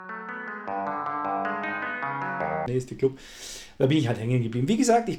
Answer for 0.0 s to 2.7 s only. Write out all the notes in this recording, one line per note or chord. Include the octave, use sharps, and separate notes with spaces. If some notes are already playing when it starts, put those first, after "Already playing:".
Already playing: F#3
A3
B3
G#3
G2
D3
D3
G2
G#3
D#4
B3
C#3
F#3
D#2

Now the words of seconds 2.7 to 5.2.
nächste Club. Da bin ich halt hängen geblieben. Wie gesagt, ich